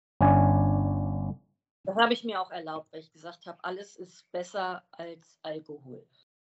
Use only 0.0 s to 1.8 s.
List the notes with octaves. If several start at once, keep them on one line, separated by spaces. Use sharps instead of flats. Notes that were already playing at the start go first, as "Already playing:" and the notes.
G1 C#4 D4 G#5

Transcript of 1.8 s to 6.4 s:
Das habe ich mir auch erlaubt, weil ich gesagt habe, alles ist besser als Alkohol.